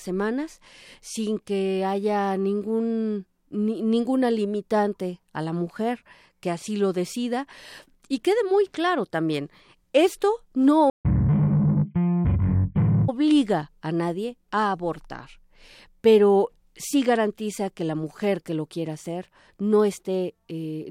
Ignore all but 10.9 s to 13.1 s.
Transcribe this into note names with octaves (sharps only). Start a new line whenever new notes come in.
C2 F2 G#2
D3 D#3 G3 G#3
F3
C#2 F#2 F#3
G1 F#2
A2 D3 E3 G3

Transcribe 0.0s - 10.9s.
semanas sin que haya ningún ni- ninguna limitante a la mujer que así lo decida. Y quede muy claro también, esto no